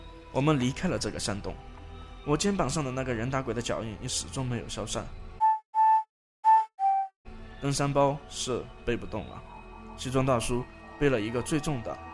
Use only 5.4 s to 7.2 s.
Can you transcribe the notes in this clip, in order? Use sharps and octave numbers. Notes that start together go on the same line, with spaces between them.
A5
A5
A5
G5